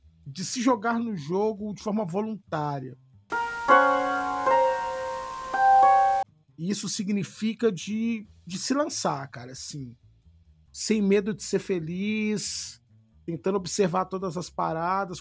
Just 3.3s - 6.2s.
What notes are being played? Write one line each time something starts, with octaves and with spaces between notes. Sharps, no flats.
A#4
C#4 C5 F#5 C#6
C5 A#5
G5
C#5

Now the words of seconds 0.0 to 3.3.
de se jogar no jogo de forma voluntária.